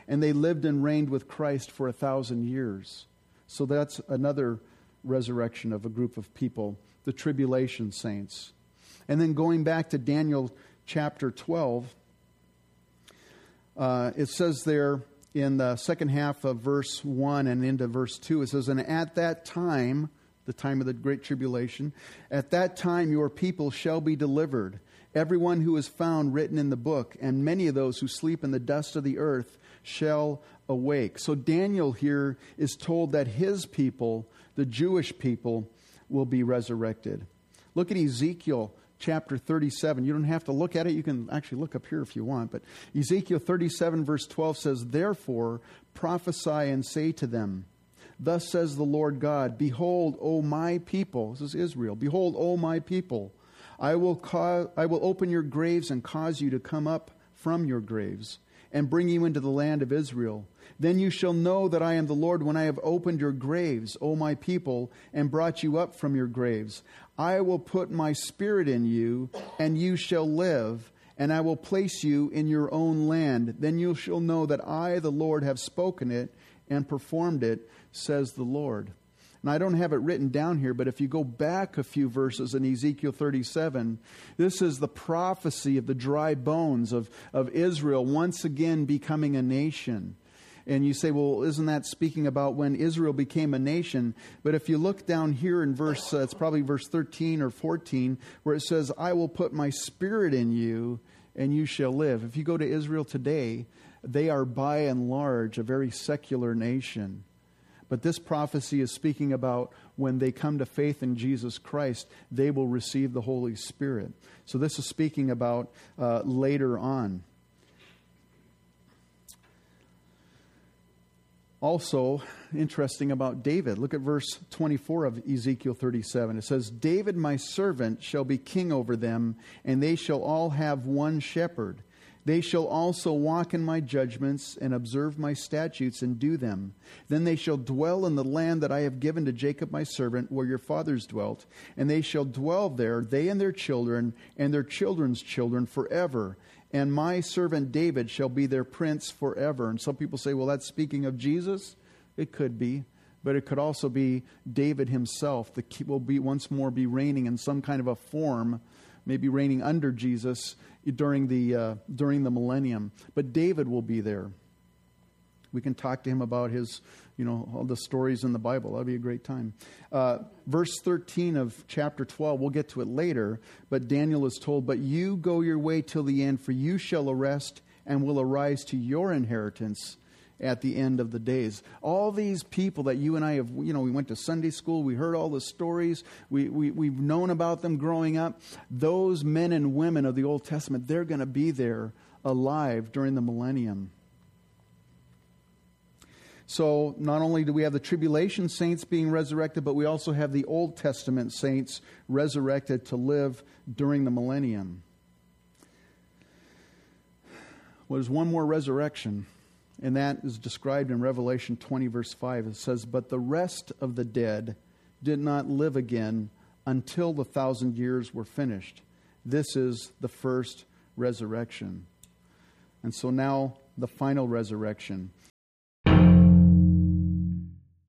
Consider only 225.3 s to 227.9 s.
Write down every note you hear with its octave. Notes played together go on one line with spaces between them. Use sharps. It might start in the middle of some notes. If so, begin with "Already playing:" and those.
F1 F2 G#2 D#3